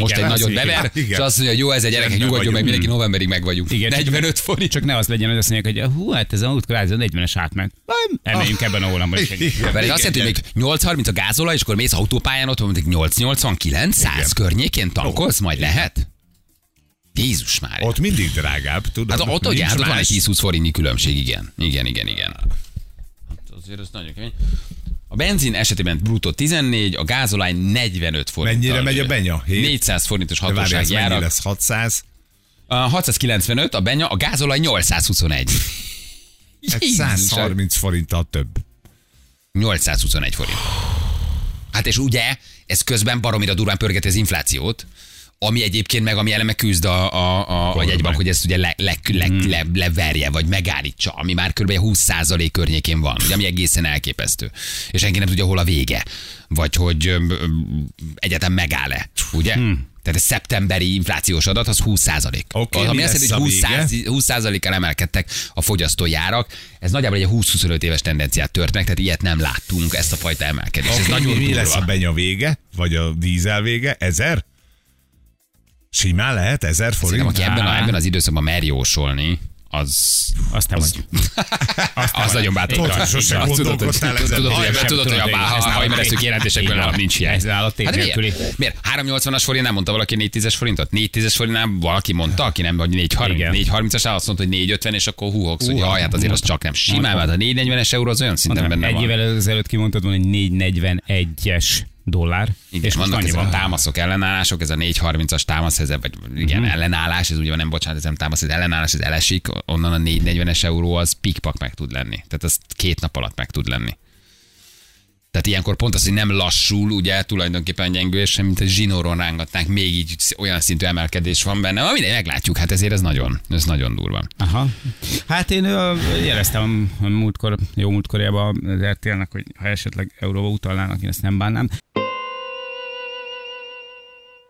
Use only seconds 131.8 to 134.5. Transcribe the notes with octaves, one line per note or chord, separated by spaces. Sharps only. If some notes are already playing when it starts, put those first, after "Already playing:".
B4 C5 F7